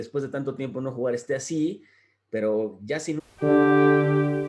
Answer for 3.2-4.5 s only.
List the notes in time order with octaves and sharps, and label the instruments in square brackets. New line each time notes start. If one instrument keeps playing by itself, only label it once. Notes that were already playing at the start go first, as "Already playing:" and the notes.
[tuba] D3 [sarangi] G4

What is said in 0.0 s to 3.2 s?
después de tanto tiempo no jugar, esté así pero ya sin